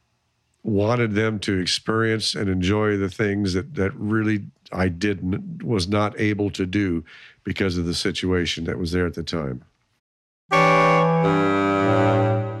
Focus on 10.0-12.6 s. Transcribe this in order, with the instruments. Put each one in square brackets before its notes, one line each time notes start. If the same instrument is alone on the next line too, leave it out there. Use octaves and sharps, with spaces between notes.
[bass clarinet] E3 [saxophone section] D4 G4 C#5
[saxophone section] G2
[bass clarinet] A2